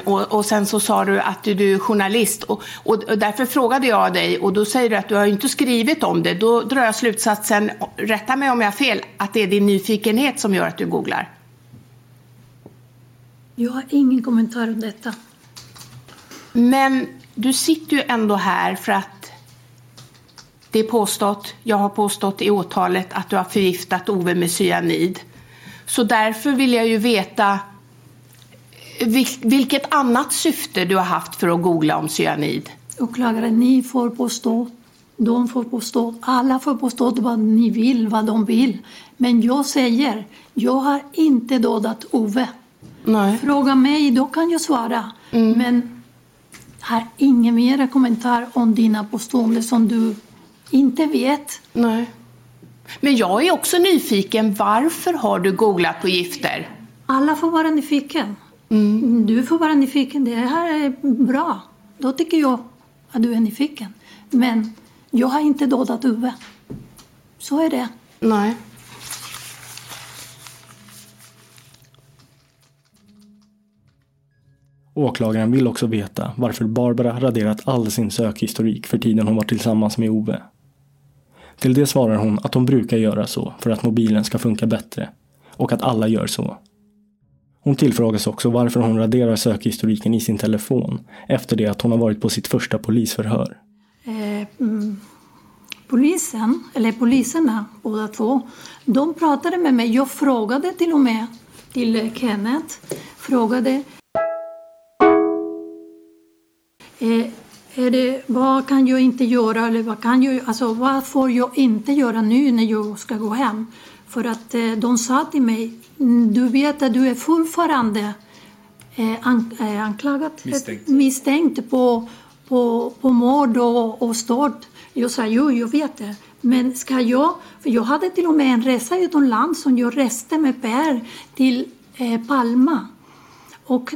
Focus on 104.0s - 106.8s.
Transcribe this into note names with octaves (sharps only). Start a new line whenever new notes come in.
E5 G#5
E4 G#4 F#5 C#6 D6